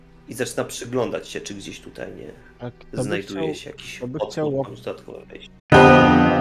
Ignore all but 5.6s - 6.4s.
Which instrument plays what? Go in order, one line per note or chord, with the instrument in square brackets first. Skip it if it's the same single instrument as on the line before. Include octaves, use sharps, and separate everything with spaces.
[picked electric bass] F2 D3 [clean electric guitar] B3 [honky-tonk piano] C4 G4 D#5